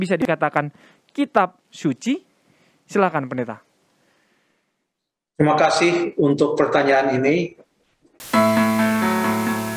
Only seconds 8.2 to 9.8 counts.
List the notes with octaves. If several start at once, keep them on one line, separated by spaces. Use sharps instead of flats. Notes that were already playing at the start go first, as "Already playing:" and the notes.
A2 E5
A2
A3
F#3
A2
A2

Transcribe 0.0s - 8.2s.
bisa dikatakan kitab suci? Silakan pendeta. Terima kasih untuk pertanyaan ini.